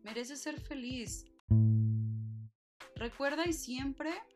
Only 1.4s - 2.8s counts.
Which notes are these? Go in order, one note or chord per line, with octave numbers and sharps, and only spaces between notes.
A2